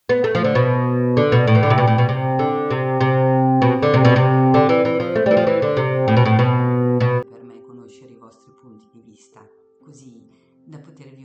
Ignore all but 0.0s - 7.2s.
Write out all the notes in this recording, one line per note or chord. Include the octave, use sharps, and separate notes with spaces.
B3
A3
F3
D3
B2
D3
B2
A2
E3
D3
C3
B2
A2
B2
C3
D3
C3
C3
B2
D3
C3
B2
C3
D3
E3
E3
F3
A3
E3 G3
F3
E3
D3
C3
A2
B2
A2
B2
B2